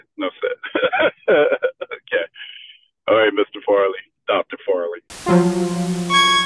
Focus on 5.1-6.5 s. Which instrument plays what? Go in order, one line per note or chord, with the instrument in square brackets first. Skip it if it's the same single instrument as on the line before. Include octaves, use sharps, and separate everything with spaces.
[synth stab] F3 F#3 F4
[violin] C#6 G#6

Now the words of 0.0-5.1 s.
No said. okay. All right, Mr. Farley, Doctor Farley.